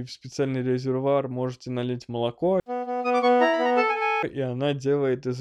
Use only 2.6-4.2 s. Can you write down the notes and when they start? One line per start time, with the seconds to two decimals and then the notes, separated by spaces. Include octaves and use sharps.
2.68 B3
2.86 B3
3.04 B3 D#6
3.14 D6
3.22 B3 C#6
3.41 E4 A#5
3.53 B5
3.59 B3
3.65 A#5
3.77 A4 A5
3.89 G#5
3.95 A4
4.01 G#5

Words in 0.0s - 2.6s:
в специальный резервуар можете налить молоко,